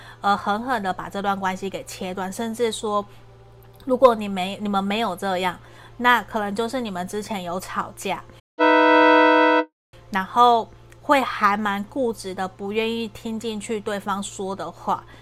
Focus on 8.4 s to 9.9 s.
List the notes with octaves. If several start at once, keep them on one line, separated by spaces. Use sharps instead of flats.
D#4 B4 E5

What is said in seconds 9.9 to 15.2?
然后会还蛮固执的，不愿意听进去对方说的话。